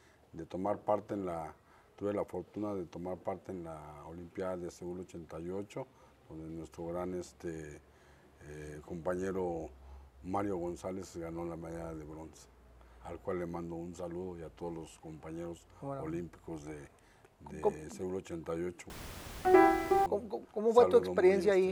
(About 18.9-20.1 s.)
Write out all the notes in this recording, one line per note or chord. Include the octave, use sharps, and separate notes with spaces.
F#4
E4 G4
G4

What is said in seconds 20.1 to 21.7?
un ¿Cómo, fue tu experiencia ahí?